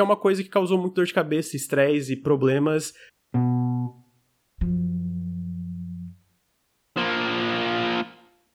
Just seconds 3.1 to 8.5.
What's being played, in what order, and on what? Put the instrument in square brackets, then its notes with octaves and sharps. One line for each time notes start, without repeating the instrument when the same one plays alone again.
[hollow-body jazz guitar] B2
[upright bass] F#2 F3
[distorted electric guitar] F3 A#3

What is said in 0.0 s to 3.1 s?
é uma coisa que causou muito dor de cabeça, estresse e problemas,